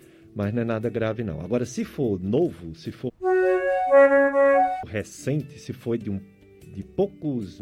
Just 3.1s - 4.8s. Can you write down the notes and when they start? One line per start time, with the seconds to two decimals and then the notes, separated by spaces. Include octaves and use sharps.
3.22 F#4
3.44 C#5
3.65 F#5
3.88 C#4
4.10 C#4
4.32 C#4
4.54 F#5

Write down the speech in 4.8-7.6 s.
recente, se for de um de poucos